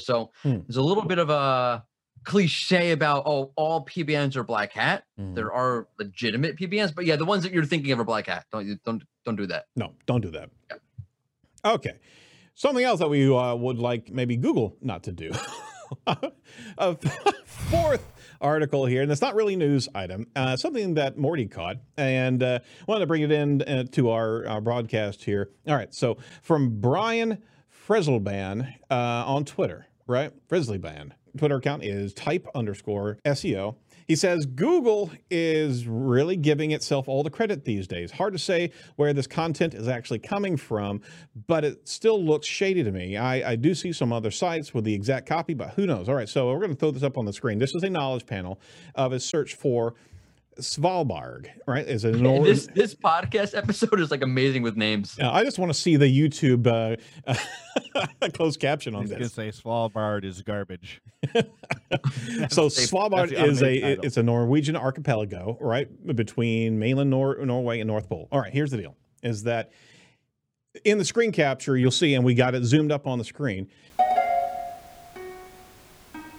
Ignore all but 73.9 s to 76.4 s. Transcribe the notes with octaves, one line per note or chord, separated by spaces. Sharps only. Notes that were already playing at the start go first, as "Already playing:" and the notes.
D#5 F#5
F#5
C#5 F5
F#4
D#4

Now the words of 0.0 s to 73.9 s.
So hmm. there's a little bit of a cliche about oh all PBNs are black hat. Mm. There are legitimate PBNs, but yeah, the ones that you're thinking of are black hat. Don't don't don't do that. No, don't do that. Yeah. Okay. Something else that we uh, would like maybe Google not to do. a fourth article here, and it's not really news item. Uh, something that Mordy caught, and uh, wanted to bring it in uh, to our, our broadcast here. All right, so from Brian Freiesleben uh, on Twitter, right? Freiesleben Twitter account is type underscore SEO. He says Google is really giving itself all the credit these days. Hard to say where this content is actually coming from, but it still looks shady to me. I, I do see some other sites with the exact copy, but who knows? All right, so we're going to throw this up on the screen. This is a knowledge panel of a search for Svalbard, right? Is it an this this podcast episode is like amazing with names. I just want to see the YouTube uh, closed caption on He's this. Gonna say Svalbard is garbage. so Svalbard is a title. it's a Norwegian archipelago, right, between mainland Nor- Norway and North Pole. All right, here's the deal: is that in the screen capture you'll see, and we got it zoomed up on the screen